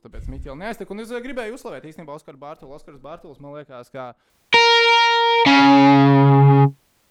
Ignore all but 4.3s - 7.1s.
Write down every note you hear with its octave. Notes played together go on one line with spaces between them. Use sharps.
A#4
C#3